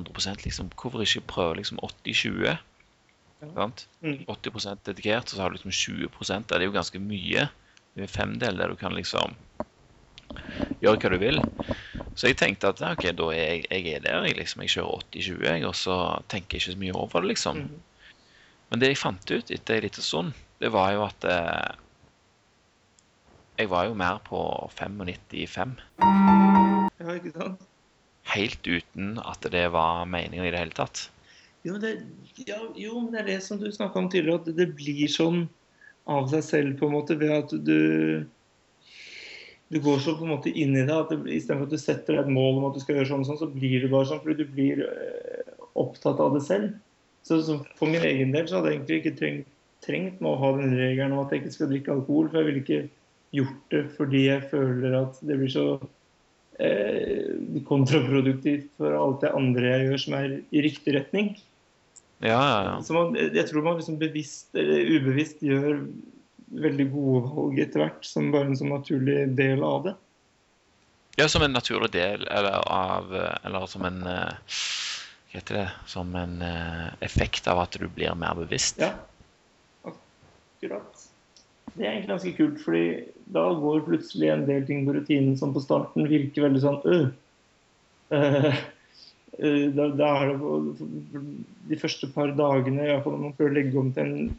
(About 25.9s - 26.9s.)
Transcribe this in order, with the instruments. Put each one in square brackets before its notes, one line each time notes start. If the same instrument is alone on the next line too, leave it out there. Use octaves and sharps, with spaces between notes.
[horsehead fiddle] G3 [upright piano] A#5
[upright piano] A5
A#5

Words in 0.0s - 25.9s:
100 liksom, hvorfor ikke prøve liksom 80-20? Sant? Mm. 80% dedikert, og så har du liksom 20% Det er jo ganske mye. Det er femdel der du kan liksom gjøre hva du vil. Så jeg tenkte at ok, da er jeg, jeg er der. Jeg, liksom, jeg kjører 80-20, jeg, og så tenker jeg ikke så mye over det, liksom. Mhm. Men det jeg fant ut etter en liten stund, det var jo at eh, jeg var jo mer på 95-5.